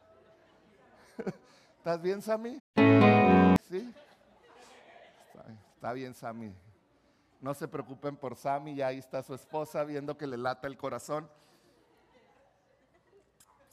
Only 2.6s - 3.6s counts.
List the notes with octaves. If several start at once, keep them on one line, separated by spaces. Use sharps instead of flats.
A2 A3 C#4
G#3 B3
F#2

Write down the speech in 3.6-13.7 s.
Sí. Está, bien, Sammy. No se preocupen por Sammy, ya ahí está su esposa viendo que le lata el corazón.